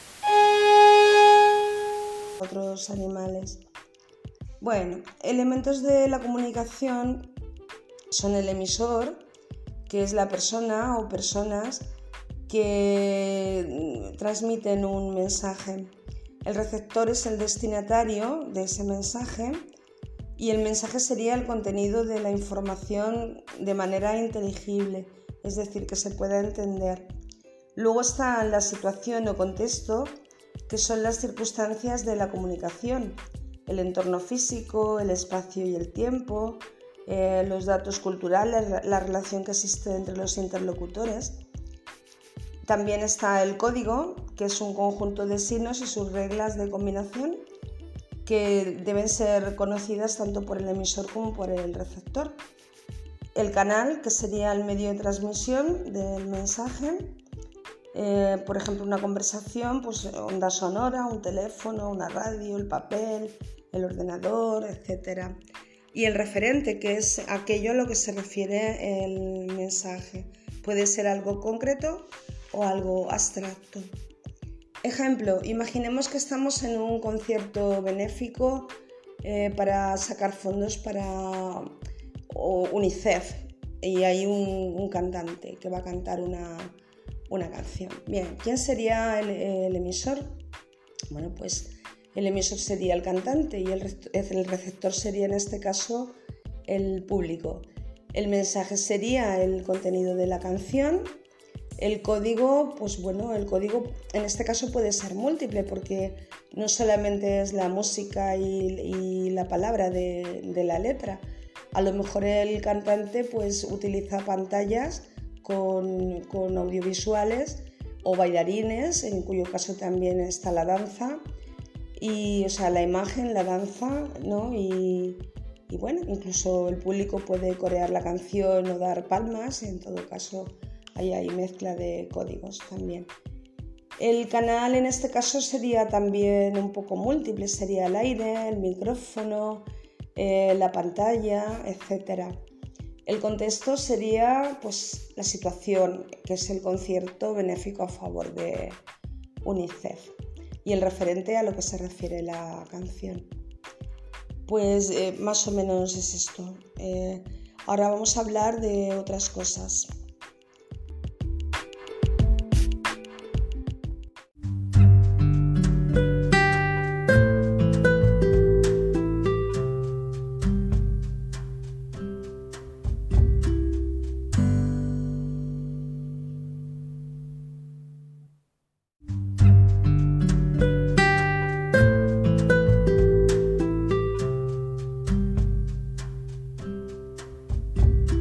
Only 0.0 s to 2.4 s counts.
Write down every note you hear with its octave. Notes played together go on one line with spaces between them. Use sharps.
G#4 G#5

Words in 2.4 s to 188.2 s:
otros animales. Bueno, elementos de la comunicación son el emisor, que es la persona o personas que transmiten un mensaje. El receptor es el destinatario de ese mensaje y el mensaje sería el contenido de la información de manera inteligible, es decir, que se pueda entender. Luego está la situación o contexto, que son las circunstancias de la comunicación, el entorno físico, el espacio y el tiempo, eh, los datos culturales, la relación que existe entre los interlocutores. También está el código, que es un conjunto de signos y sus reglas de combinación que deben ser conocidas tanto por el emisor como por el receptor. El canal, que sería el medio de transmisión del mensaje, eh, por ejemplo, una conversación, pues onda sonora, un teléfono, una radio, el papel, el ordenador, etc. Y el referente, que es aquello a lo que se refiere el mensaje. Puede ser algo concreto o algo abstracto. Ejemplo, imaginemos que estamos en un concierto benéfico eh, para sacar fondos para UNICEF y hay un cantante que va a cantar una, una canción. Bien, ¿quién sería el, emisor? Bueno, pues el emisor sería el cantante y el, receptor sería en este caso el público. El mensaje sería el contenido de la canción. El código, pues bueno, el código en este caso puede ser múltiple porque no solamente es la música y, la palabra de, de, la letra. A lo mejor el cantante pues utiliza pantallas con, audiovisuales o bailarines, en cuyo caso también está la danza, y, o sea, la imagen, la danza, ¿no? Y, bueno, incluso el público puede corear la canción o dar palmas, en todo caso ahí hay mezcla de códigos también. El canal en este caso sería también un poco múltiple, sería el aire, el micrófono, eh, la pantalla, etcétera. El contexto sería pues, la situación, que es el concierto benéfico a favor de UNICEF, y el referente a lo que se refiere la canción. Pues eh, más o menos es esto. Eh, ahora vamos a hablar de otras cosas.